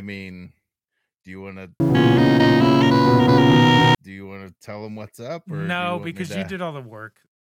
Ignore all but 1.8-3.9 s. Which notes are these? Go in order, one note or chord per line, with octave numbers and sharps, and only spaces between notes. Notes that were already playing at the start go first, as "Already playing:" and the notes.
Already playing: C#3 E3
B2
A#2 C#3 C#4
B2
A#2 C#3 D#4
A#2 D#4
A#2 C#3 E4
A#2 A#4
B4
B2
B2 A#4
A#2 C#3 B4
A#4
B2 D#3
B2 D#3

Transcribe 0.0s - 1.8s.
mean, do you want to